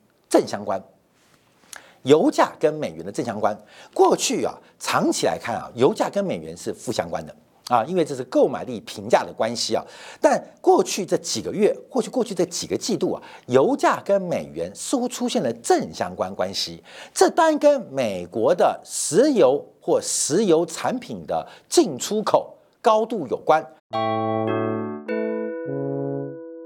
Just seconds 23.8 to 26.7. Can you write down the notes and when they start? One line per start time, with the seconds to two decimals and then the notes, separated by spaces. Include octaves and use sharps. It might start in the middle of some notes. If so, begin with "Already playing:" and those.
23.93 A2 E5 G5 C#6
24.47 A3 D4 F#4
25.08 A3 E4 B4
25.67 C#3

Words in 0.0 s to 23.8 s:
正相关，油价跟美元的正相关。过去啊，长期来看啊，油价跟美元是负相关的啊，因为这是购买力平价的关系啊。但过去这几个月，或许过去这几个季度啊，油价跟美元似乎出现了正相关关系。这当然跟美国的石油或石油产品的进出口高度有关。